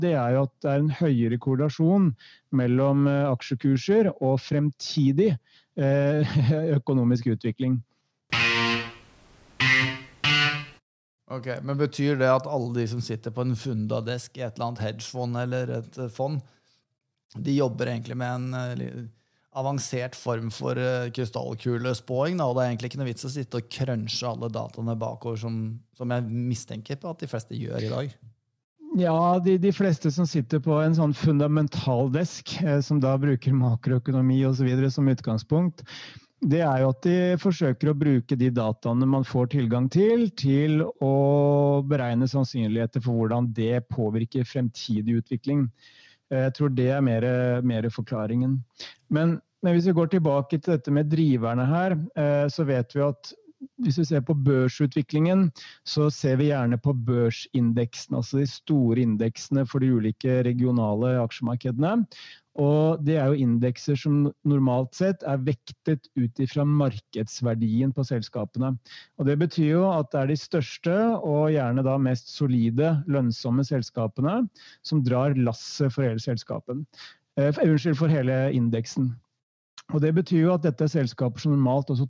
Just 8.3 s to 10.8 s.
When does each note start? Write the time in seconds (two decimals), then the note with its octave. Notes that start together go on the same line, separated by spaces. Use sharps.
8.34 A#2
9.61 C3
10.25 D3